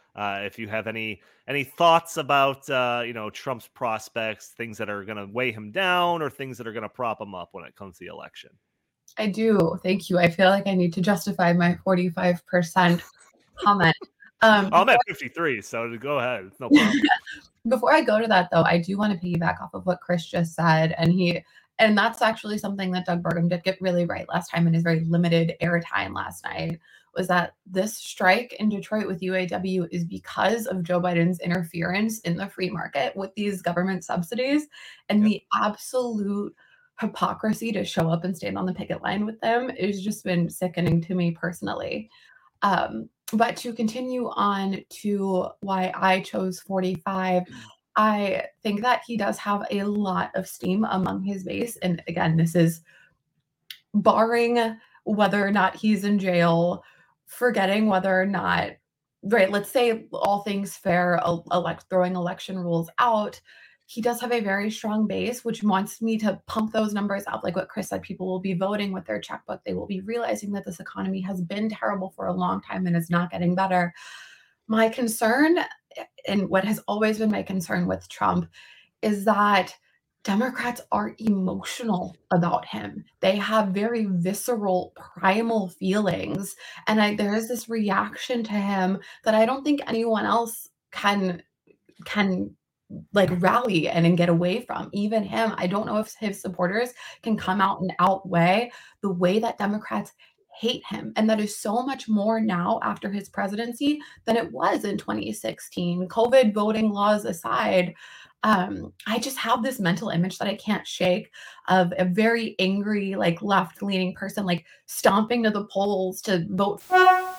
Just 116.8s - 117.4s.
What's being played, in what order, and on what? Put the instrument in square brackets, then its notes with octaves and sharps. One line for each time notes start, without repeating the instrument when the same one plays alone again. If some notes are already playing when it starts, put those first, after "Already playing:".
[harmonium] F#4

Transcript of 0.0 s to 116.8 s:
Uh, if you have any any thoughts about uh, you know Trump's prospects, things that are going to weigh him down, or things that are going to prop him up when it comes to the election. I do. Thank you. I feel like I need to justify my 45% comment. Um, I'm at 53, so go ahead. No problem. before I go to that, though, I do want to piggyback off of what Chris just said, and he and that's actually something that Doug Burgum did get really right last time in his very limited airtime last night was that this strike in Detroit with UAW is because of Joe Biden's interference in the free market with these government subsidies and yep. the absolute hypocrisy to show up and stand on the picket line with them has just been sickening to me personally. Um, but to continue on to why I chose 45, I think that he does have a lot of steam among his base. And again, this is barring whether or not he's in jail, forgetting whether or not, right, let's say all things fair, elect, throwing election rules out. He does have a very strong base, which wants me to pump those numbers up. Like what Chris said, people will be voting with their checkbook. They will be realizing that this economy has been terrible for a long time and is not getting better. My concern and what has always been my concern with Trump is that Democrats are emotional about him. They have very visceral, primal feelings. And I, there is this reaction to him that I don't think anyone else can can like rally and, and get away from even him i don't know if his supporters can come out and outweigh the way that democrats hate him. And that is so much more now after his presidency than it was in 2016. COVID voting laws aside, um, I just have this mental image that I can't shake of a very angry, like left leaning person, like stomping to the polls to vote